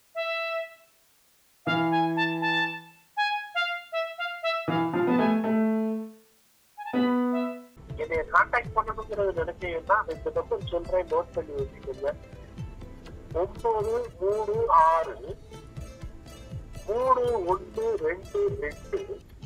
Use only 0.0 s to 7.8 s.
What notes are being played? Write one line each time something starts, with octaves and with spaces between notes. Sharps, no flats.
E5
E3 F5
G#5
A5
A5
G#5
F5
E5
F5
E5
E3 F5
F3 F5
B3 A5
A3 G#5
A3
G#5
A5
B3 B5
E5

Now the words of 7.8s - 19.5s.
என்னைய கான்டாக்ட் பண்ணணுங்கிறது நினைச்சீங்கன்னா இந்த நம்பர் சொல்றேன் நோட் பண்ணி வச்சுக்கோங்க. ஒன்பது மூணு ஆறு மூணு ஒன்று ரெண்டு ரெண்டு